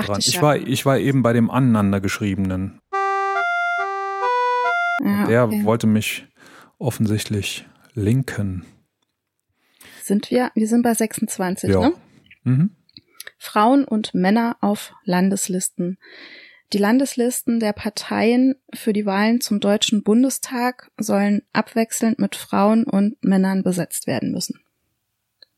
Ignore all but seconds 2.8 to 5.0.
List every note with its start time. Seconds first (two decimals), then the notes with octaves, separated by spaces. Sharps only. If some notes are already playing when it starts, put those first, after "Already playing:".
2.93 G4
3.35 F5
3.79 G4
4.22 B4
4.64 F5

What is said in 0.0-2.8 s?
sagte ich, Ich ja. war, ich war eben bei dem aneinander geschriebenen.